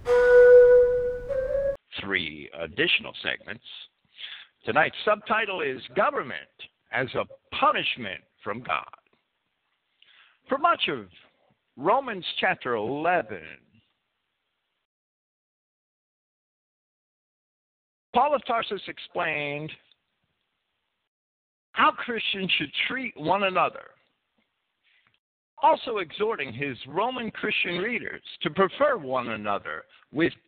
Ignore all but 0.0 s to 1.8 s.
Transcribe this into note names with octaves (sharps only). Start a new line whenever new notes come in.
B4
C#5
C5
D5
C#5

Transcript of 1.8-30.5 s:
three additional segments. Tonight's subtitle is Government as a Punishment from God. For much of Romans chapter 11, Paul of Tarsus explained how Christians should treat one another, also exhorting his Roman Christian readers to prefer one another with